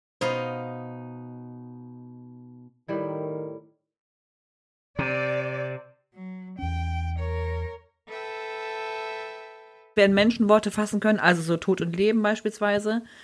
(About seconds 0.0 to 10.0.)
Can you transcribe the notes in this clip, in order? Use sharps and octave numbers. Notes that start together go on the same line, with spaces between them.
B2 D#4 C5 F5
A2 D#3 G3 E4
C3 D5
F#3
E2 C#4 G5
A#4 C#5
A4 B4 E5 G5 A5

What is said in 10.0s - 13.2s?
wir in Menschenworte fassen können, also so Tod und Leben beispielsweise.